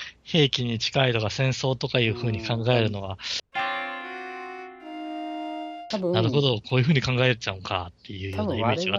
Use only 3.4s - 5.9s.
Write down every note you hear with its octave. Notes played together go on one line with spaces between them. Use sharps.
C4 D4 F4 C#5 G5 D6
F#4
D#4 F5